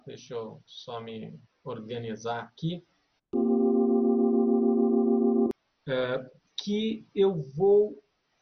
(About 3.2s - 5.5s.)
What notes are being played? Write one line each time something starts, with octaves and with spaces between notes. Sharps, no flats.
A#3 C4 F4 G4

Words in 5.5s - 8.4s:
É, que eu vou